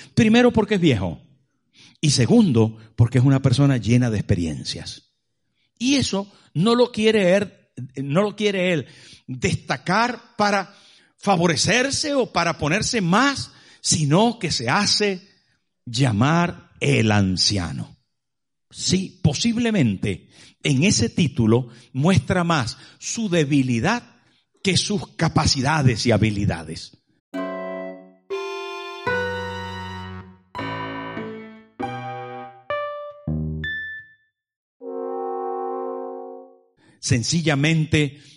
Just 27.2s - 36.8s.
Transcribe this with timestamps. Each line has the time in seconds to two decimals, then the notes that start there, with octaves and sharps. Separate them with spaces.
27.34 F#3 C#4 E4 A4 C5 E5
28.30 F4 G4 A5
29.07 F#2 B4 A#5 B5
30.55 A1 B5
31.17 A3
31.80 B2 G5
32.70 D5
33.27 D#2
33.64 A6
34.84 C4 F#4 A#4